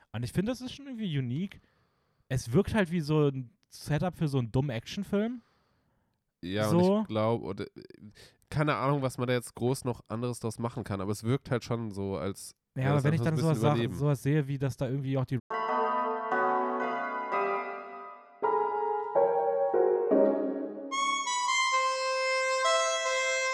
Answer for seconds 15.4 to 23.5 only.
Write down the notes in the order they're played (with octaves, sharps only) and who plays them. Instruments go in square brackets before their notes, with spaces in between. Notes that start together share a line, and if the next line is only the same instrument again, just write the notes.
[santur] A3 F5 B5
A3 B3 D#5
B3 C#4 F#4
B4 F5 B5
G3 E5 F5 D#6
[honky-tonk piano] G#4 A4 G#5 A#5 B5 F6
A#4 C#5 G5
F#4 G#4 A#4 C5
G#3 C#4 D#4
[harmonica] C#6
B5
C6
C5
E5
C5